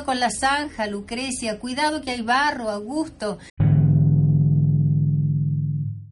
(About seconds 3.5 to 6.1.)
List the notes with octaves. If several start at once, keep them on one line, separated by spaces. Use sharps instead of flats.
G#2 D3 E3 B3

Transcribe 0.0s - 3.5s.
con la zanja, Lucrecia, cuidado que hay barro, Augusto,